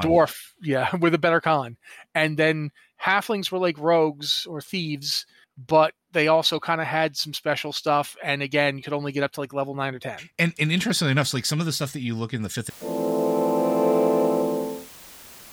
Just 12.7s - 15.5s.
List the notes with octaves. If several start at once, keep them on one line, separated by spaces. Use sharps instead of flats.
E3 F3 A3 C4 A4 D5